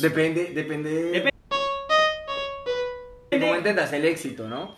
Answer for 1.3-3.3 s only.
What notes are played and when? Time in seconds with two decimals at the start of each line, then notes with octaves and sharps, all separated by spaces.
1.51 C#5
1.90 D#5
2.28 C#5
2.67 B4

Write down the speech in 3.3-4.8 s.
de cómo entendas el éxito, ¿no?